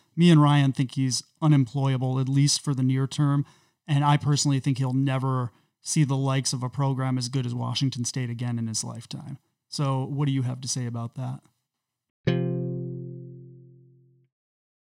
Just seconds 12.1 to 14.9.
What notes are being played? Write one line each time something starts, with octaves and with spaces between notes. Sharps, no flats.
C3 F3